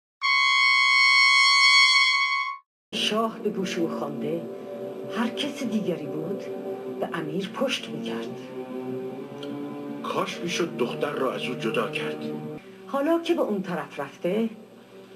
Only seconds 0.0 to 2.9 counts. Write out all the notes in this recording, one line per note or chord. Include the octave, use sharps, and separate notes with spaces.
C6 C#6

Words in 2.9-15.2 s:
شاه به گوش او خوانده هر کس دیگری بود به امیر پشت می‌کرد کاش می‌شد دختر را از او جدا کرد. حالا که به اون طرف رفته